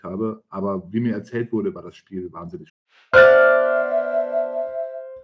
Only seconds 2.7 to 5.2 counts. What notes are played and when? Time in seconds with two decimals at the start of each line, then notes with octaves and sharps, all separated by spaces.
3.13 B3 D4 C5 D5 E5 F6 F#6 A6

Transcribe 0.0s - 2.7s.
habe. Aber wie mir erzählt wurde, war das Spiel wahnsinnig